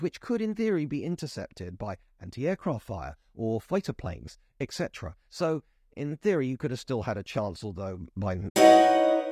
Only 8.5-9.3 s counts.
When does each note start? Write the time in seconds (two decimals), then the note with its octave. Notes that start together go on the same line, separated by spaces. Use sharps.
8.56 D#4 E4 B4 C#5 D#5 F#5